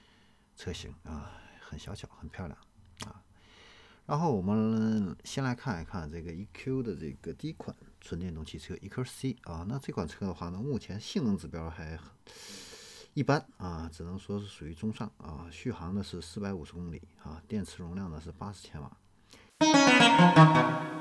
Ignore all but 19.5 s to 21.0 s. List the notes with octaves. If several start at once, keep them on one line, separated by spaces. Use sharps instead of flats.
D#4
C#4
B3
A#3
F3
D#3
B2